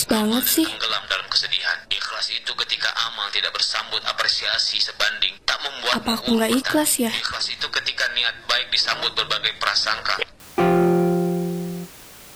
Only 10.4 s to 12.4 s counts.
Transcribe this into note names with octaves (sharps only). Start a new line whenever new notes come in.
F3 F4 G4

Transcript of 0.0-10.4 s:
banget sih? tenggelam dalam kesedihan. Ikhlas itu ketika amal tidak bersambut apresiasi sebanding, tak membuat Apa aku nggak ikhlas ya? Ikhlas itu ketika niat baik disambut berbagai prasangka.